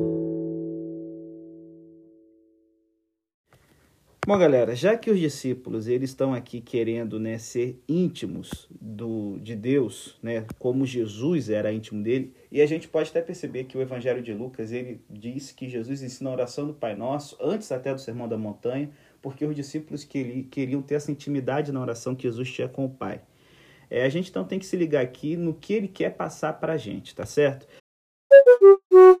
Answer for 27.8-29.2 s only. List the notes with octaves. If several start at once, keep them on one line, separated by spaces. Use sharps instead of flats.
C#5
B4
G4
F#4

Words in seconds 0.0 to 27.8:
Bom, galera, já que os discípulos eles estão aqui querendo né, ser íntimos do, de Deus, né, como Jesus era íntimo dele, e a gente pode até perceber que o Evangelho de Lucas ele diz que Jesus ensina a oração do Pai Nosso antes até do Sermão da Montanha, porque os discípulos queriam ter essa intimidade na oração que Jesus tinha com o Pai. É, a gente então tem que se ligar aqui no que ele quer passar para a gente, tá certo?